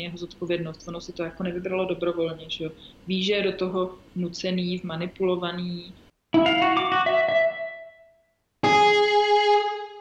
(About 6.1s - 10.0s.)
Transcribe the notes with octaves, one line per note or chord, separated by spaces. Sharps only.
E4
F5
F#4
D6
F#4
E5
E5
G#4